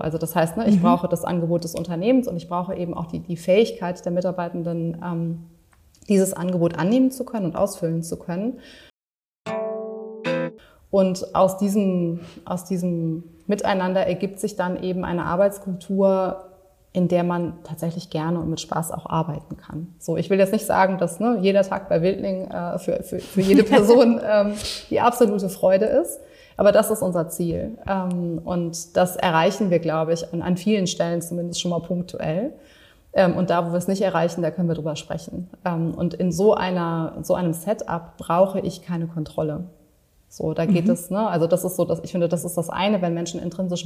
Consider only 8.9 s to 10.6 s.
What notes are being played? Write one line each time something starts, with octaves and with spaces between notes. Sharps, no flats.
G3 A3
E3 B3 C5